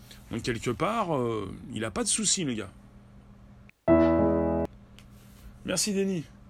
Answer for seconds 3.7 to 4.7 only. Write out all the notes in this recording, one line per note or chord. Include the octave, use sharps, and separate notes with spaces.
E2 E4 E5
G#3